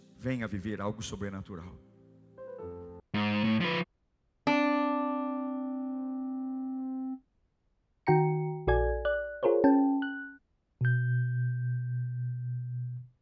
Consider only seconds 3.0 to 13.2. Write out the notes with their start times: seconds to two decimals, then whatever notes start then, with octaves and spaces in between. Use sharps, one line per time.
3.14 G#2
3.44 A2
3.61 F3 B4
4.47 C4 D4
8.07 D#3 F#4 G5 A#5 C#7
8.67 A#1 F#4 A4 D5 G#5 G#6
9.05 D5 F#6
9.43 F4 G#4 A#4 C5 C#5
9.64 C#4 G5 A5
10.02 F#6
10.81 B2 G6